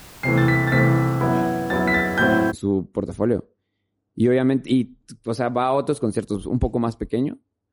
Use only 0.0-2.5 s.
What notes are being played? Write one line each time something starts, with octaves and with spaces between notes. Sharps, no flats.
C2 C3 E3 A3 C7
A6
B6
A6
C2 C3 E3 A3 B6
F#2 F#3 B3 E4
F#2 F#3 B3 E4 A6
B6
A6
A2 F#3 C4 E4 G6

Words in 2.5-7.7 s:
su portafolio. Y obviamente, y, o sea, va a otros conciertos un poco más pequeño.